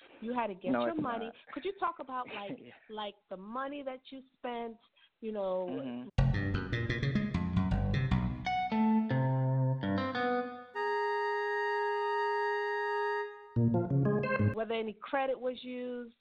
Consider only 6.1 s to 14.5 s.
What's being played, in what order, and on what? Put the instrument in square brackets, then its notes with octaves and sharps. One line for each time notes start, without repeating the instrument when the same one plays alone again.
[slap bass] F1
G2
F#2
A#2
A#2
C#3
G#3
F2
F#2
G1
C3
B1
[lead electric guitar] F#5
A3
C3
G2
C4
B3
[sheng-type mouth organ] G#4 A#5
[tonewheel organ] A#2
F3
C#3
G#3
C5
G#2